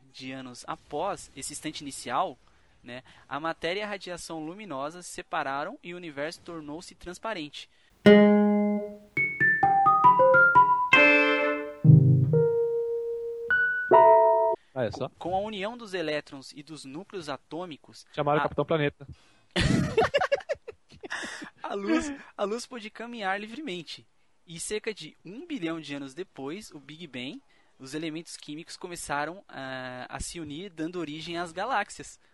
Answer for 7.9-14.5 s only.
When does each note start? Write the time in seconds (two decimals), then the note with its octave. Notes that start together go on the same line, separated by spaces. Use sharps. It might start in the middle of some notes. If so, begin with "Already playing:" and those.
8.06 G#3
9.17 C#7
9.40 A6
9.63 G5
9.86 D#6
10.04 B5
10.19 C5
10.34 F6
10.55 B5
10.93 D4 A4 C5
11.85 G#2 C3 D#3
12.33 A#4
13.50 F#6
13.91 F#4 A4 E5 A#5 B5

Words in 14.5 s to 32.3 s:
Ah, é só? Com, com a união dos elétrons e dos núcleos atômicos. Chamaram a... o Capitão Planeta. a, luz, a luz pôde caminhar livremente. E cerca de um bilhão de anos depois, o Big Bang, os elementos químicos começaram a, a se unir, dando origem às galáxias.